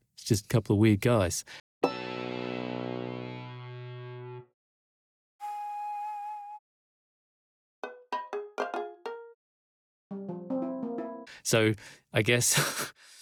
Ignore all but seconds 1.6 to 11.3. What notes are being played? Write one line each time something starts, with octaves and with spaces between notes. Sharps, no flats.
B1 B2 A5 E6
G#5
B4
C5 D#5 B5
G#4
A#4 C5 F5
F4 G#4
A#4
G3
F3
C4
E4
A#3
E4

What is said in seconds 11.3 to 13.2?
So I guess